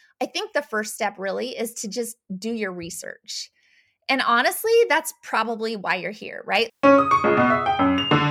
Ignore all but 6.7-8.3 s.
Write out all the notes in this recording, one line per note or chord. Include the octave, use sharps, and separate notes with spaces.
C#4
D#6
C#6
C#2
B2
E5
G5
F#2
F7
D3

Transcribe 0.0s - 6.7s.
I think the first step really is to just do your research. And honestly, that's probably why you're here, right?